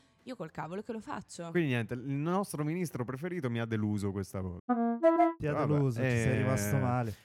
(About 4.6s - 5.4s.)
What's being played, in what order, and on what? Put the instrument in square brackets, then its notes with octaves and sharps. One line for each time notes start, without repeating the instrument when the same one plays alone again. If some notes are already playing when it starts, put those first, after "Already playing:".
[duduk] B3
A#3
[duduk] E4 [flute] E5
[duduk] E4 [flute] F5